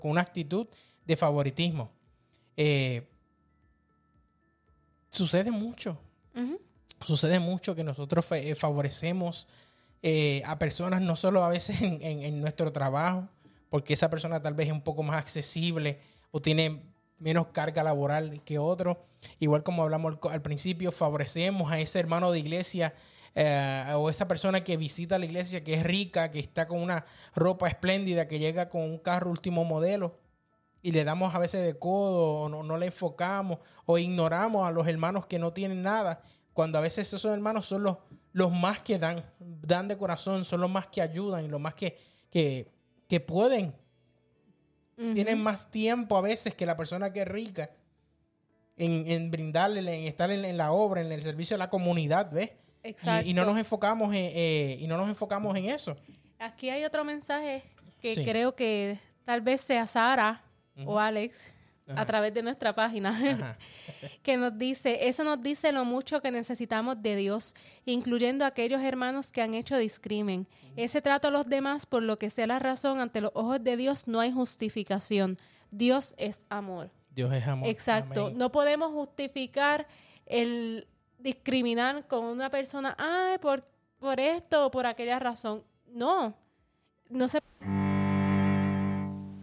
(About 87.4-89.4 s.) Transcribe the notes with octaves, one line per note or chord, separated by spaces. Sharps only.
G2 D3